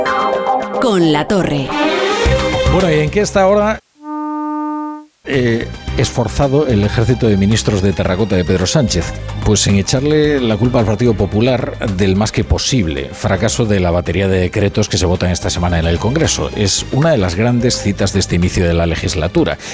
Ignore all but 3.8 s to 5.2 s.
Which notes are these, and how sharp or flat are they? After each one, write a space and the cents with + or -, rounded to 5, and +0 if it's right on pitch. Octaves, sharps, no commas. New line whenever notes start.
D4 +45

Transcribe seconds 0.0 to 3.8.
con la torre. Bueno, ¿y en qué está ahora?